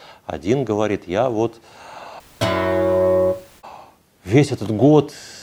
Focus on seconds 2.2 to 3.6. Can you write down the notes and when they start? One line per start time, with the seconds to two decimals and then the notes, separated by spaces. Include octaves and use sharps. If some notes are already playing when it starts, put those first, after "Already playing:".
2.41 F#2 F#3 E4